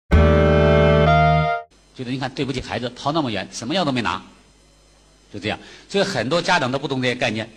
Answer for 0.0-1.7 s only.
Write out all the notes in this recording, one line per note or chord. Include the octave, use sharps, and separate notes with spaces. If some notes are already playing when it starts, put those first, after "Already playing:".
D#2 G3 A3
A#4 D#5 F5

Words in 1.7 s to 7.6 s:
觉得你看对不起孩子，跑那么远，什么药都没拿，就这样。所以很多家长都不懂这些概念。